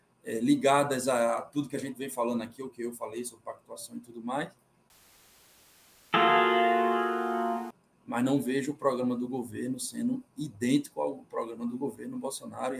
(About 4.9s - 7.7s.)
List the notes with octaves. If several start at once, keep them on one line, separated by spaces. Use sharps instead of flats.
A#3 F4 F#4 G#4 A4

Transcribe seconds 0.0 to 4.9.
é, ligadas a tudo que a gente vem falando aqui, o que eu falei sobre pactuação e tudo mais,